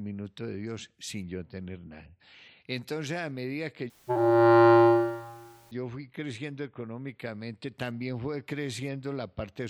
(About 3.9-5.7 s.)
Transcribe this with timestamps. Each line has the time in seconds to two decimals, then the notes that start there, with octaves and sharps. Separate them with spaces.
4.09 B2
4.17 A#2